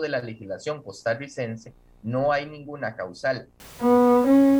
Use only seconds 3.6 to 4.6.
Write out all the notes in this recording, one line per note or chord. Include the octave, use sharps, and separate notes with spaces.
B3
C#4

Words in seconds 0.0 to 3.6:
de la legislación costarricense, no hay ninguna causal